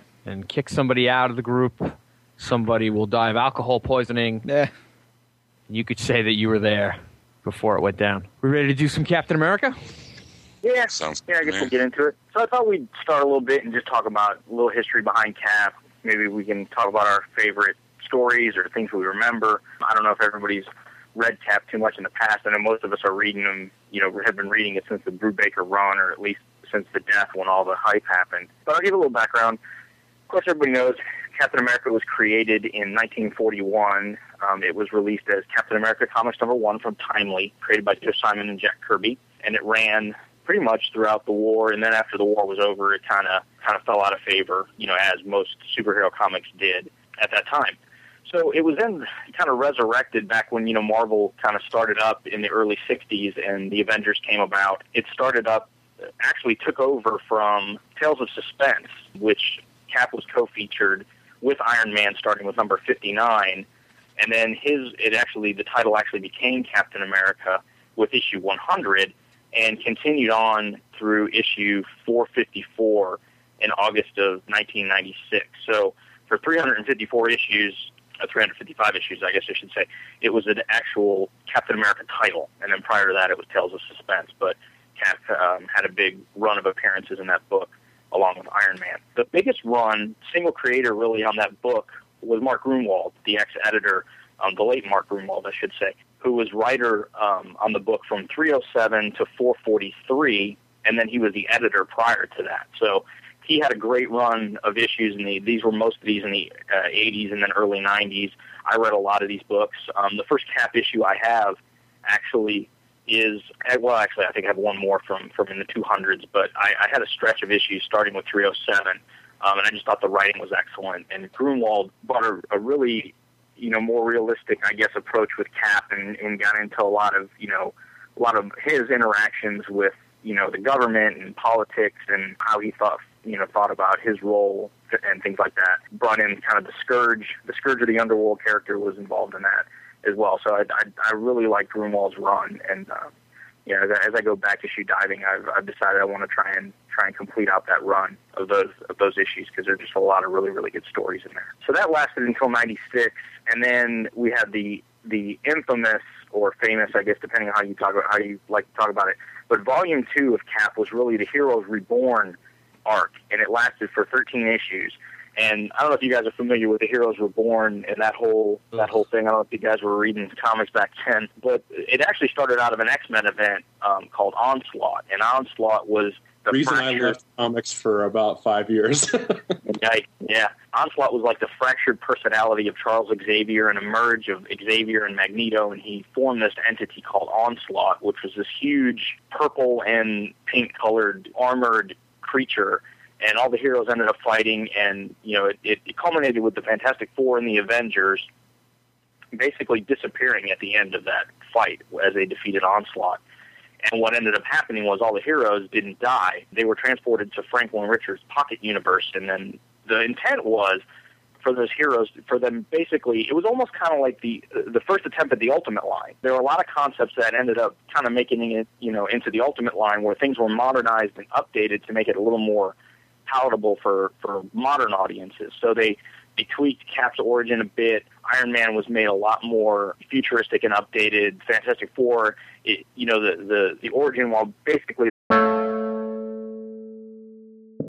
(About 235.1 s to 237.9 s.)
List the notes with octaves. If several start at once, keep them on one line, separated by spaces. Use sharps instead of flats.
A3 C#5 F5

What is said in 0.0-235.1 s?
and kick somebody out of the group. Somebody will die of alcohol poisoning. Yeah. You could say that you were there before it went down. We ready to do some Captain America? Yeah, Sounds yeah. I guess we'll get into it. So I thought we'd start a little bit and just talk about a little history behind Cap. Maybe we can talk about our favorite stories or things we remember. I don't know if everybody's read Cap too much in the past. I know most of us are reading them. You know, have been reading it since the Brubaker run, or at least since the death when all the hype happened. But I'll give a little background. Of course, everybody knows Captain America was created in 1941. Um, it was released as Captain America Comics Number One from Timely, created by Joe Simon and Jack Kirby, and it ran pretty much throughout the war. And then after the war was over, it kind of kind of fell out of favor, you know, as most superhero comics did at that time. So it was then kind of resurrected back when you know Marvel kind of started up in the early '60s and the Avengers came about. It started up, actually took over from Tales of Suspense, which Cap was co-featured with Iron Man, starting with number 59, and then his it actually the title actually became Captain America with issue 100 and continued on through issue 454 in August of 1996. So for 354 issues, uh, 355 issues, I guess I should say, it was an actual Captain America title, and then prior to that, it was Tales of Suspense. But Cap um, had a big run of appearances in that book, along with Iron Man. The biggest run, single creator, really on that book was Mark Gruenwald, the ex-editor, um, the late Mark Gruenwald, I should say, who was writer um, on the book from 307 to 443, and then he was the editor prior to that. So he had a great run of issues, and the, these were most of these in the uh, 80s and then early 90s. I read a lot of these books. Um, the first Cap issue I have actually is eh, well, actually, I think I have one more from from in the 200s, but I, I had a stretch of issues starting with 307, um, and I just thought the writing was excellent. And Gruenwald brought a, a really, you know, more realistic, I guess, approach with Cap, and, and got into a lot of, you know, a lot of his interactions with, you know, the government and politics, and how he thought, you know, thought about his role and things like that. Brought in kind of the scourge, the scourge of the underworld character was involved in that as well. So I, I, I really like Gruenwald's run, and uh, you know, as I, as I go back issue diving, I've, I've decided I want to try and try and complete out that run of those of those issues because there's just a lot of really really good stories in there. So that lasted until '96, and then we had the the infamous or famous, I guess, depending on how you talk about how you like to talk about it. But volume two of Cap was really the Heroes Reborn arc, and it lasted for 13 issues. And I don't know if you guys are familiar with the Heroes Reborn and that whole that whole thing. I don't know if you guys were reading comics back then, but it actually started out of an X Men event um, called Onslaught, and Onslaught was the reason I left comics for about five years. Right. Yeah. Onslaught was like the fractured personality of Charles Xavier and a merge of Xavier and Magneto, and he formed this entity called Onslaught, which was this huge purple and pink colored armored creature. And all the heroes ended up fighting, and you know it, it, it culminated with the Fantastic Four and the Avengers basically disappearing at the end of that fight as they defeated Onslaught. And what ended up happening was all the heroes didn't die. They were transported to Franklin Richards' pocket universe, and then the intent was for those heroes for them basically it was almost kind of like the the first attempt at the ultimate line. There were a lot of concepts that ended up kind of making it you know into the ultimate line where things were modernized and updated to make it a little more palatable for for modern audiences. So they they tweaked Cap's origin a bit. Iron Man was made a lot more futuristic and updated. Fantastic Four, it, you know, the, the the origin, while basically